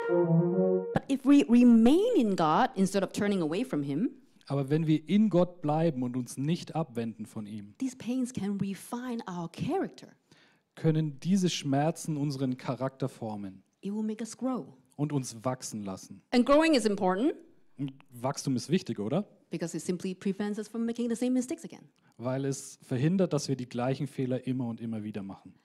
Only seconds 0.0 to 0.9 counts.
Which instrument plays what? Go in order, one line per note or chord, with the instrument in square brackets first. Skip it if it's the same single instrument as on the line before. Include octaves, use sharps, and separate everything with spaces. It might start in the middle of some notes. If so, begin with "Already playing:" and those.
Already playing: [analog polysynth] A#4
[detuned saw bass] F3
E3
F3
F#3